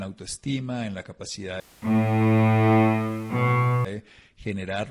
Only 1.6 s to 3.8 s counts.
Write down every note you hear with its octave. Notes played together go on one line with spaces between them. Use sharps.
A2
B2